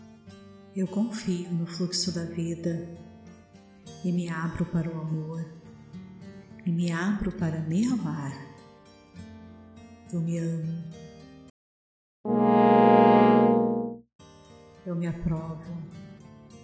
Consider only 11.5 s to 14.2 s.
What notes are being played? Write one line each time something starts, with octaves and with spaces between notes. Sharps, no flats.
B1 B2 G#3 A#3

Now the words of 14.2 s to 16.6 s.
eu me aprovo